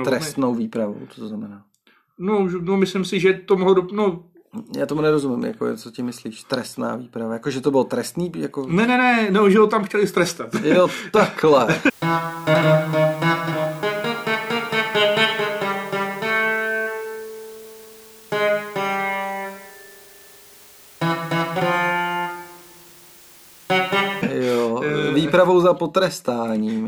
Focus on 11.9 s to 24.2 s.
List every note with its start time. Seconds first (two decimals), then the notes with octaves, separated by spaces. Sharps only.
12.02 E3
12.47 D#3
12.55 E3
12.62 D#3
12.93 D#3
13.22 E3
13.47 E3
13.53 D#3
13.83 G#3
14.04 A#3
14.27 A3
14.50 A#3
14.72 A3
14.95 G#3
15.17 A3
15.39 G#3
15.61 G3
15.92 G3
16.22 A3
18.32 G#3
18.76 G3
21.01 E3
21.31 E3
21.56 F#3
21.61 F3
23.70 F#3
23.92 G3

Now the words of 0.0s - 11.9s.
Novotným. Trestnou výpravu, co to znamená? No, no, myslím si, že to mohlo, do, no, Já tomu nerozumím, jako, co ti myslíš, trestná výprava, jako že to bylo trestný, jako... ne, ne, ne, no, že ho tam chtěli strestat. Jo, takhle,